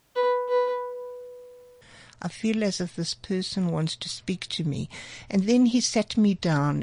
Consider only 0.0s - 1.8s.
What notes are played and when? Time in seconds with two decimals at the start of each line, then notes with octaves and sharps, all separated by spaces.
0.15 B4
0.49 B4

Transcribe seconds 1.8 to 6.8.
I feel as if this person wants to speak to me. And then he sat me down